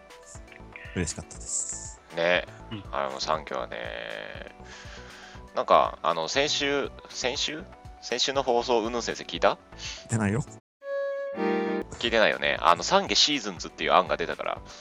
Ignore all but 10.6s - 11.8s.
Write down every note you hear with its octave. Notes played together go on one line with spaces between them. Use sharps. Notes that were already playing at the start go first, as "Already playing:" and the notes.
C#5
G3 A3 D#4 F4 G4 A#4